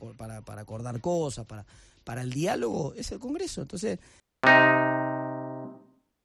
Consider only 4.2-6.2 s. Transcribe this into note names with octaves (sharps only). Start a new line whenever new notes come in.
C3 D#4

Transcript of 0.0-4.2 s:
para, para acordar cosas, para, para el diálogo, es el Congreso. Entonces,